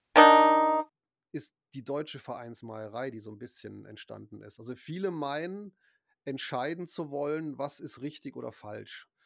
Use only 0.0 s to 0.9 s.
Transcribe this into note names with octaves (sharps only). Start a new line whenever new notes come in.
D#3 D4 D#4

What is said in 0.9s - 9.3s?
ist die deutsche Vereinsmeierei, die so ein bisschen entstanden ist. Also viele meinen, entscheiden zu wollen, was ist richtig oder falsch.